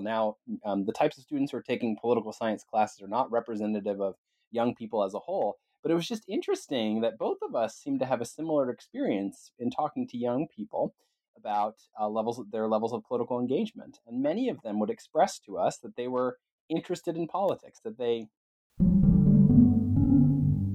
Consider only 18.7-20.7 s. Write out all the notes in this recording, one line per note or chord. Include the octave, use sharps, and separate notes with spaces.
F3 G3
D3 F3 G3
G3 A3
G2 A3 B3
D3 C#4
C4
B3 C#4
G2